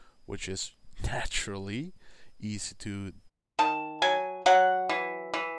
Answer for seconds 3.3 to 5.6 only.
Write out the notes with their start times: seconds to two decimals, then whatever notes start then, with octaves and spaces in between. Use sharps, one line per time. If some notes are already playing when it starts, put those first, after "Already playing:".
3.59 D#3 A5
4.02 F#3 G#5
4.46 F#3 F#5
4.89 E3
5.34 E3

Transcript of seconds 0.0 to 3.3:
which is naturally easy to